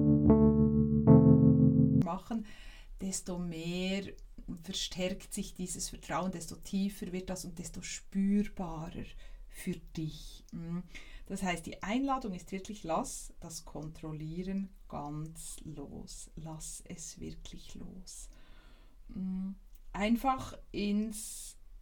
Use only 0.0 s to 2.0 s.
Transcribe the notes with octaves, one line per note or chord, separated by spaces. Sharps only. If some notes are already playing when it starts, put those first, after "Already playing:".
Already playing: D#2 D3 A3 D4
D2 D3 A3
F2 C3 D#3 A3 C4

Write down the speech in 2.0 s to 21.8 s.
machen, desto mehr verstärkt sich dieses Vertrauen, desto tiefer wird das und desto spürbarer für dich. Hm. Das heißt, die Einladung ist wirklich, lass das Kontrollieren ganz los. Lass es wirklich los. Mm, einfach ins